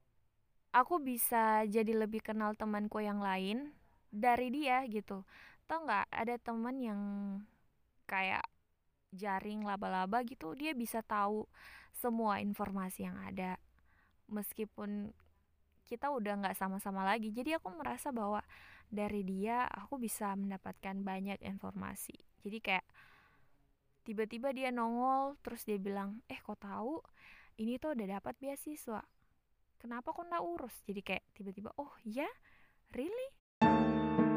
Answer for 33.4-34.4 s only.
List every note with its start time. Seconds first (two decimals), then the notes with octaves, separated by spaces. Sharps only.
33.61 D#2 D#3 A3 A5
34.18 D#3 A3